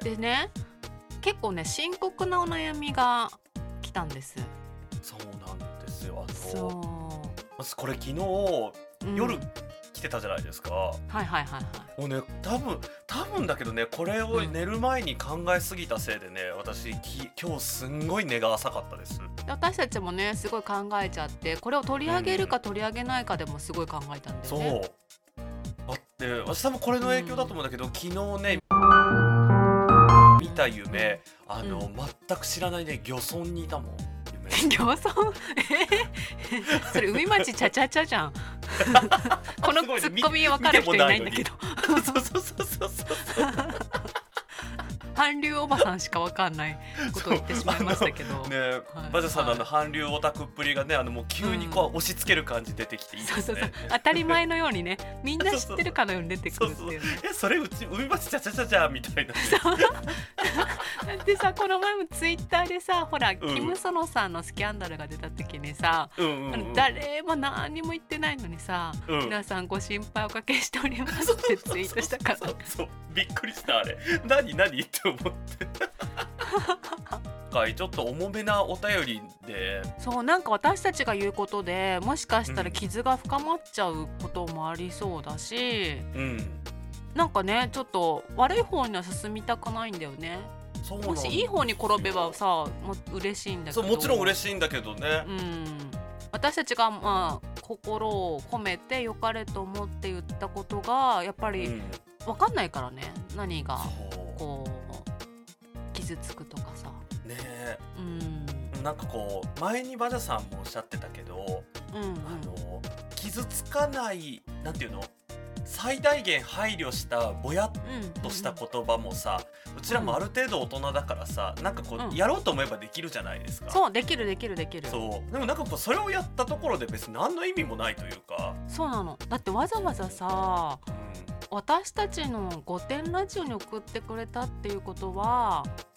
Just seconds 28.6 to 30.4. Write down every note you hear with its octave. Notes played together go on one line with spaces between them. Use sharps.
G3 D6
D#6
F#6
A#2
G3
A#2 D#6
C6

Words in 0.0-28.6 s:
でね結構ね深刻なお悩みが来たんですそうなんですよ。あずこれ昨日う、うん夜来てたじゃないですか。はいはいはいはいもうね多分多分だけどねこれを寝る前に考えすぎたせいでね私き今日すんごい寝が浅かったです。で私たちもねすごい考えちゃってこれを取り上げるか取り上げないかでもすごい考えたんだそうよね。。だって私多分これの影響だと思うんだけど、昨日ねうん。